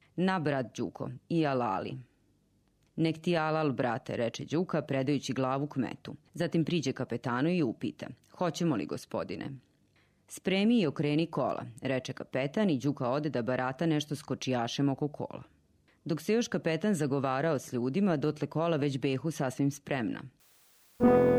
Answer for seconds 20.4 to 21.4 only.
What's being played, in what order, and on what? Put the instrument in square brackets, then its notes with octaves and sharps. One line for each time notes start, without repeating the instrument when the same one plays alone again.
[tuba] F1 [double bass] B3